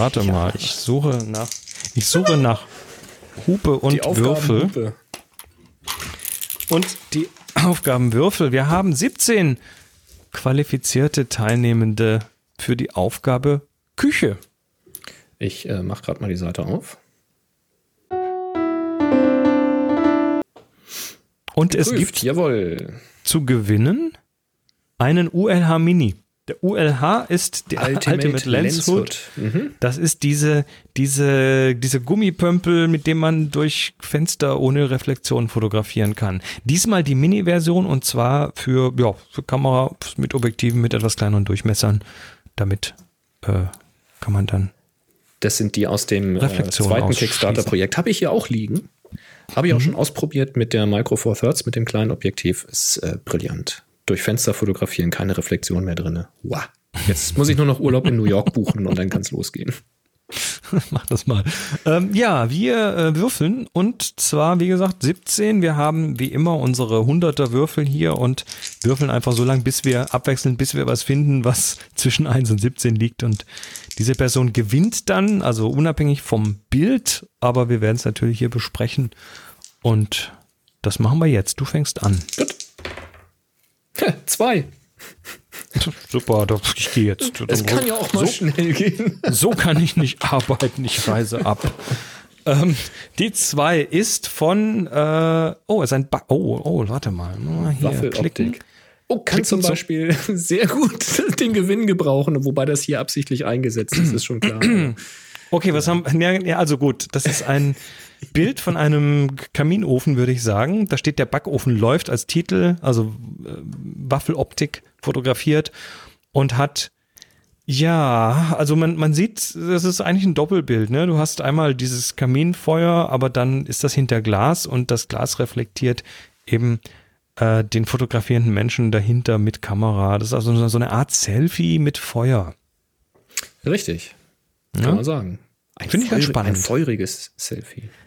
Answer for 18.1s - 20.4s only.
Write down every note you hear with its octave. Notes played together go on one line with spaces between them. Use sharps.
F#4
E4
D4
C4
D4
D4
D4
E4
D4